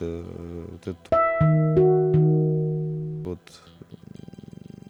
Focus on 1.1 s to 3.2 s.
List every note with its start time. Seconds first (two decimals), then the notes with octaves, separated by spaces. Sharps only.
1.12 E5
1.41 D#3
1.77 F#4
2.14 D#3